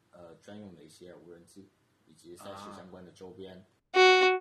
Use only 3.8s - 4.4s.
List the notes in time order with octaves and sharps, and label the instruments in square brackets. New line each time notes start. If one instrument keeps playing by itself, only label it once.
[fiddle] F#4